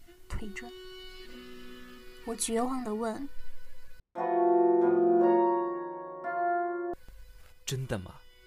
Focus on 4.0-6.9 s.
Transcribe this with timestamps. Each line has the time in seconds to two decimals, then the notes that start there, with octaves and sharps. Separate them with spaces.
4.15 F3 A3 F#4 B4
4.81 A2 F3 B3
5.19 D#3 C#5 A#5
6.24 F4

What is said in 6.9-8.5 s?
：“真的吗？”